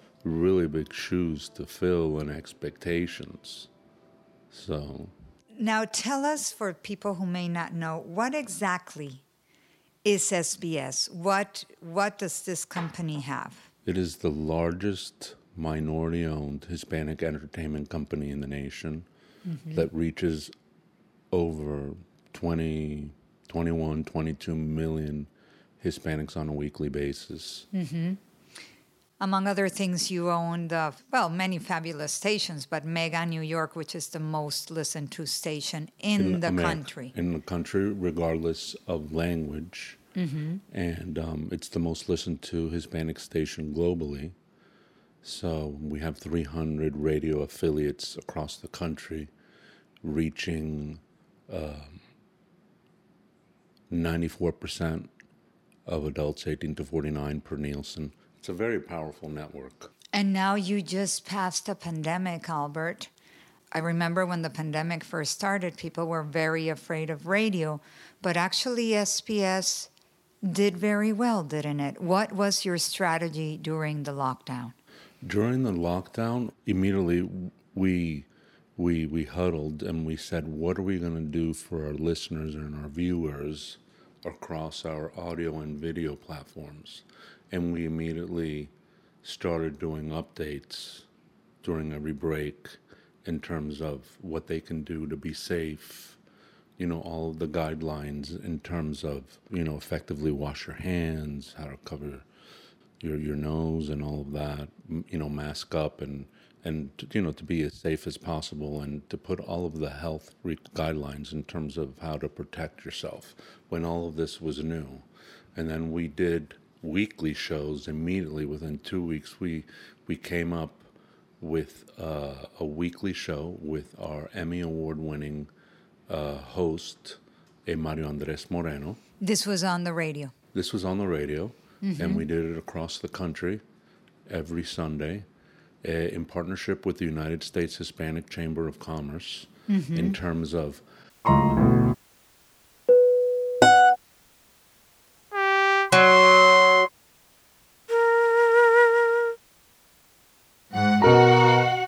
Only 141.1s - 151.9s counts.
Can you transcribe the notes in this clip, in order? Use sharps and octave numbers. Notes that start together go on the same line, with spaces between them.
D1 C#2 D#5 A#5 C6 C#6
A1 D2 B2
B4
F#5
G4
F#3 C6
A#4
G#2 F#5
B2 F#4 A#4 F#5 A#5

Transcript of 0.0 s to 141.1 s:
really big shoes to fill and expectations. So, Now, tell us for people who may not know what exactly is SBS. What what does this company have? it is the largest minority owned Hispanic entertainment company in the nation mm-hmm. that reaches over 20, 21, 22 million Hispanics on a weekly basis. Mm-hmm. Among other things, you own the well many fabulous stations, but Mega New York, which is the most listened to station in, the America- country. In the country, regardless of language. And um, it's the most listened to Hispanic station globally. So we have 300 radio affiliates across the country, reaching um, 94% of adults 18 to 49 per Nielsen. It's a very powerful network. And now you just passed a pandemic, Albert. I remember when the pandemic first started, people were very afraid of radio, but actually, SBS did very well, didn't it? What was your strategy during the lockdown? During the lockdown, immediately we we we huddled and we said, "What are we going to do for our listeners and our viewers across our audio and video platforms?" And we immediately started doing updates during every break in terms of what they can do to be safe. You know, all of the guidelines in terms of you know effectively wash your hands, how to cover your your nose and all of that you know mask up and and to, you know to be as safe as possible and to put all of the health guidelines in terms of how to protect yourself when all of this was new and then we did weekly shows immediately. Within 2 weeks we we came up with uh, a weekly show with our Emmy award winning uh, host Mario Andres Moreno. This was on the radio. this was on the radio, and we did it across the country every Sunday uh, in partnership with the United States Hispanic Chamber of Commerce in terms of